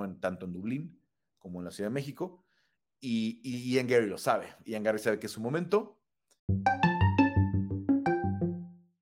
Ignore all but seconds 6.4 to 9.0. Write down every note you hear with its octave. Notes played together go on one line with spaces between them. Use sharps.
G2
C#4 G5
F3 A5
G2 A#5
C#4 A5
G2
G2
G2
C#4
F3 G5
G2
F3